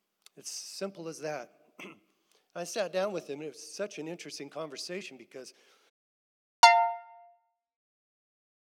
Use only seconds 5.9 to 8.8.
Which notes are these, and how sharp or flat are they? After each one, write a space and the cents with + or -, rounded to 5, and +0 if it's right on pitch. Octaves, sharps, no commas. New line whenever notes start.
F5 +0 A#5 -35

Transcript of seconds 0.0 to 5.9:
It's simple as that. I sat down with him, and it was such an interesting conversation because